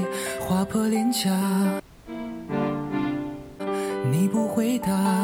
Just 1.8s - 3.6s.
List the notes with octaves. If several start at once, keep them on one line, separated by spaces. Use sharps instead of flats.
F3 A#3 E4
D3 G3 A#3 D4 F4
C3 G3 D4 F4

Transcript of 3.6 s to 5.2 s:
你不回答，